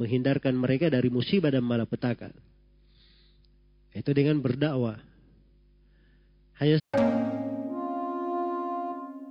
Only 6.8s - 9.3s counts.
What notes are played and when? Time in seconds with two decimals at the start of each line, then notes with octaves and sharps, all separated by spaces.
6.93 A2 A#3 C4 C#4 C#5 D#5 G5 G#5
7.68 F4